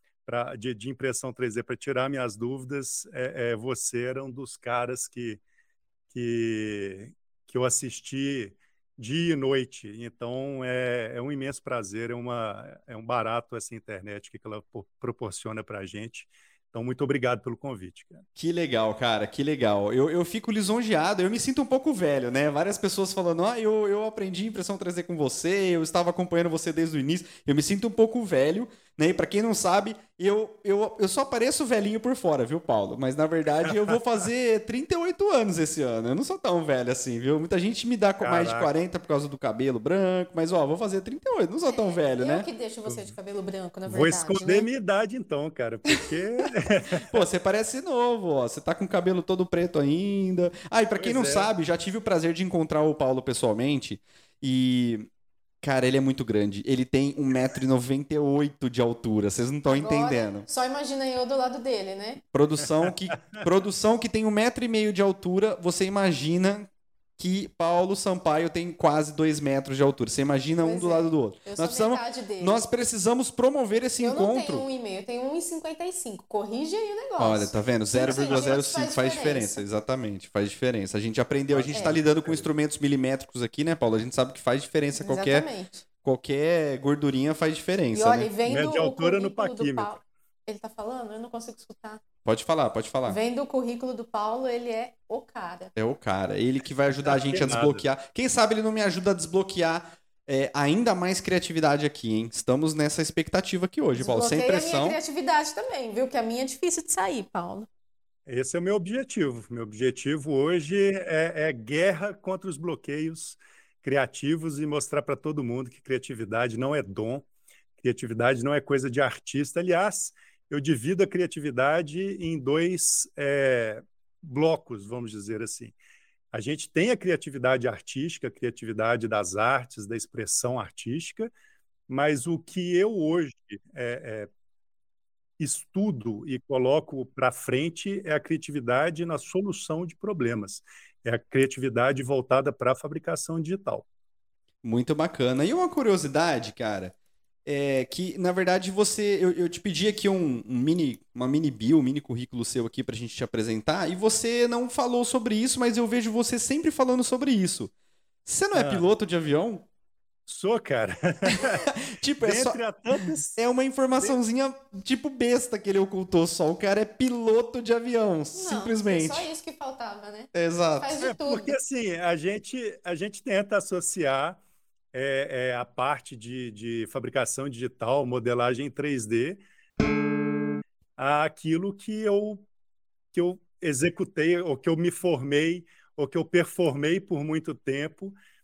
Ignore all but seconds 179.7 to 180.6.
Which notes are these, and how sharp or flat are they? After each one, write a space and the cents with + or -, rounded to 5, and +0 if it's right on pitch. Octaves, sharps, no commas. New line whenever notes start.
D3 -5 G#3 +45